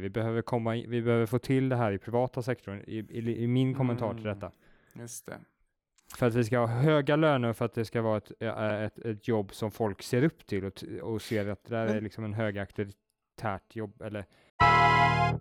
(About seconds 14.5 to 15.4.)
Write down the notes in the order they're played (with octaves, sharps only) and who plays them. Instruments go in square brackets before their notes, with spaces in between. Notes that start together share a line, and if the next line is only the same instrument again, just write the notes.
[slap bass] D#1 [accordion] F5 G#5 C6 [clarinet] B5 [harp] E6